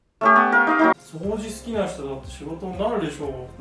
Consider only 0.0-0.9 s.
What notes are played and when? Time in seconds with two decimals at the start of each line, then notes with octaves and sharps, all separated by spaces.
0.21 A3 C#4 G4
0.36 B3
0.52 A#4 F5
0.67 D#4 D#5 F5
0.79 F#3 A#3 D#4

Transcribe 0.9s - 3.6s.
掃除好きな人だって仕事になるでしょう。